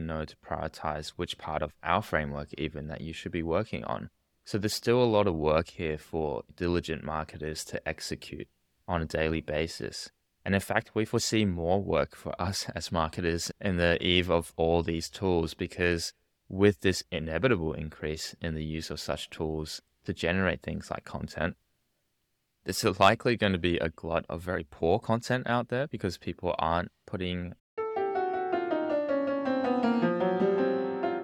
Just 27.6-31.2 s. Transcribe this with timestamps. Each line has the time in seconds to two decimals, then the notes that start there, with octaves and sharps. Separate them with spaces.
27.78 A4
27.96 G4
28.15 F#4
28.33 F#4
28.52 F4
28.71 D#4
28.89 D4
29.09 C#4
29.27 C#4
29.45 C4
29.64 B3
29.83 A#3
30.02 F3
30.20 F#3
30.40 G3
30.58 C4
31.03 F4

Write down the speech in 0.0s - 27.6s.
know to prioritize which part of our framework even that you should be working on. So there's still a lot of work here for diligent marketers to execute on a daily basis. And in fact, we foresee more work for us as marketers in the eve of all these tools because with this inevitable increase in the use of such tools to generate things like content, there's likely going to be a glut of very poor content out there because people aren't putting